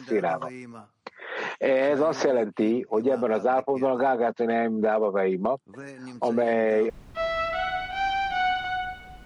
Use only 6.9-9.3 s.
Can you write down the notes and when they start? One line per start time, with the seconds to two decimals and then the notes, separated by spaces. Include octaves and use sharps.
7.16 E5
7.55 F#5
7.94 G5
8.33 F#5